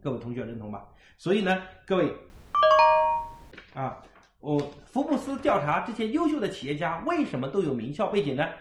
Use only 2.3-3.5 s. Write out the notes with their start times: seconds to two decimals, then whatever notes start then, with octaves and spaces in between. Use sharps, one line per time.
2.55 D6
2.63 D#5
2.71 C#6
2.79 A#5